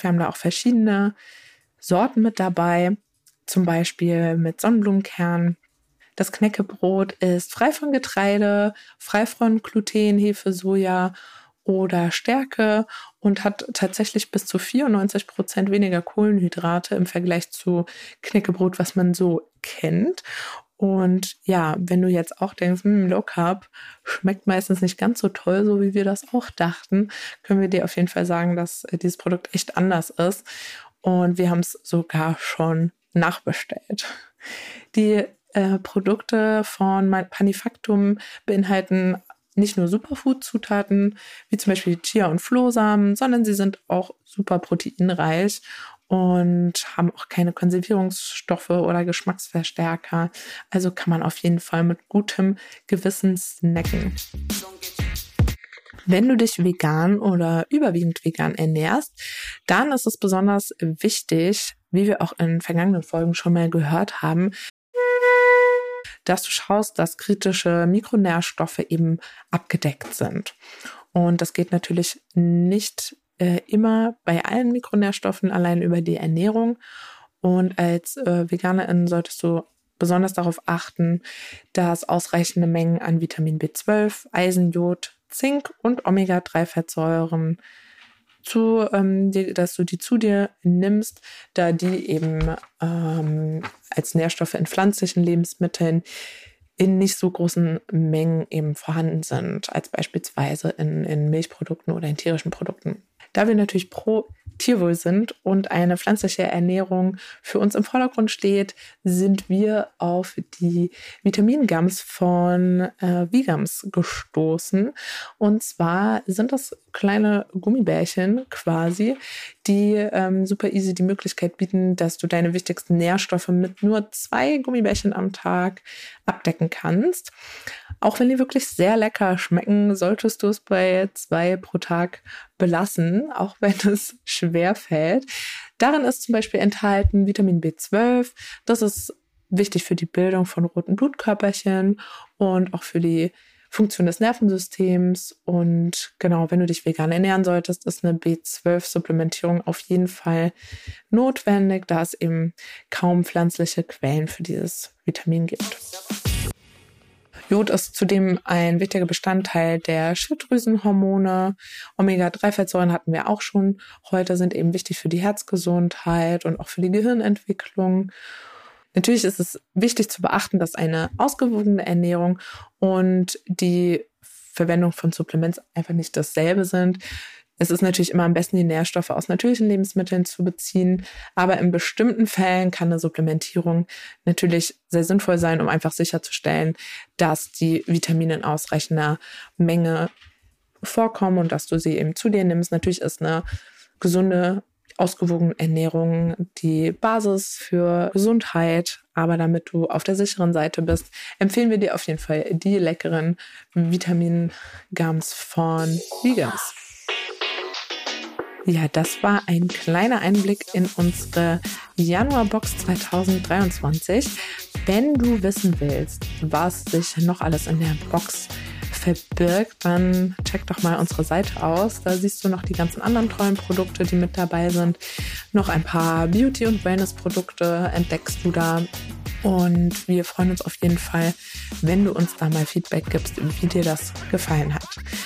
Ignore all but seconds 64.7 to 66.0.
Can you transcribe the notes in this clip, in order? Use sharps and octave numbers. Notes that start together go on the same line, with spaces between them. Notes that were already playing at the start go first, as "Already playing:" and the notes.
B4
B4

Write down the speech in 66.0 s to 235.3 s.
dass du schaust, dass kritische Mikronährstoffe eben abgedeckt sind. Und das geht natürlich nicht äh, immer bei allen Mikronährstoffen allein über die Ernährung. Und als äh, Veganerin solltest du besonders darauf achten, dass ausreichende Mengen an Vitamin B12, Eisen, Jod, Zink und Omega-3-Fettsäuren zu, ähm, die, dass du die zu dir nimmst, da die eben ähm, als Nährstoffe in pflanzlichen Lebensmitteln in nicht so großen Mengen eben vorhanden sind, als beispielsweise in, in Milchprodukten oder in tierischen Produkten. Da wir natürlich pro Tierwohl sind und eine pflanzliche Ernährung für uns im Vordergrund steht, sind wir auf die Vitamingums von äh, Vigams gestoßen. Und zwar sind das kleine Gummibärchen quasi, die ähm, super easy die Möglichkeit bieten, dass du deine wichtigsten Nährstoffe mit nur zwei Gummibärchen am Tag abdecken kannst. Auch wenn die wirklich sehr lecker schmecken, solltest du es bei zwei pro Tag belassen, auch wenn es schwer fällt. Darin ist zum Beispiel enthalten Vitamin B12. Das ist wichtig für die Bildung von roten Blutkörperchen und auch für die Funktion des Nervensystems. Und genau, wenn du dich vegan ernähren solltest, ist eine B12-Supplementierung auf jeden Fall notwendig, da es eben kaum pflanzliche Quellen für dieses Vitamin gibt. Jod ist zudem ein wichtiger Bestandteil der Schilddrüsenhormone. Omega-3-Fettsäuren hatten wir auch schon. Heute sind eben wichtig für die Herzgesundheit und auch für die Gehirnentwicklung. Natürlich ist es wichtig zu beachten, dass eine ausgewogene Ernährung und die Verwendung von Supplements einfach nicht dasselbe sind. Es ist natürlich immer am besten, die Nährstoffe aus natürlichen Lebensmitteln zu beziehen. Aber in bestimmten Fällen kann eine Supplementierung natürlich sehr sinnvoll sein, um einfach sicherzustellen, dass die Vitamine in ausreichender Menge vorkommen und dass du sie eben zu dir nimmst. Natürlich ist eine gesunde, ausgewogene Ernährung die Basis für Gesundheit. Aber damit du auf der sicheren Seite bist, empfehlen wir dir auf jeden Fall die leckeren Vitamin-Gums von Vegans. Ja, das war ein kleiner Einblick in unsere Januarbox 2023. Wenn du wissen willst, was sich noch alles in der Box verbirgt, dann check doch mal unsere Seite aus. Da siehst du noch die ganzen anderen tollen Produkte, die mit dabei sind. Noch ein paar Beauty- und Wellness-Produkte entdeckst du da. Und wir freuen uns auf jeden Fall, wenn du uns da mal Feedback gibst, wie dir das gefallen hat.